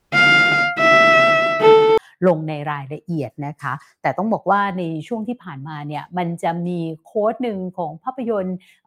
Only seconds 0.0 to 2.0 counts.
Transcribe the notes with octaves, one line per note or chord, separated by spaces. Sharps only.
F5
E5
A4